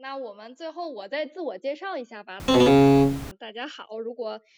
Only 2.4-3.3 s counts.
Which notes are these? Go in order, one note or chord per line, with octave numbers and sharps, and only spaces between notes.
C4
B2
B3
C#3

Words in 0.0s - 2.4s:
那我们最后我再自我介绍一下吧。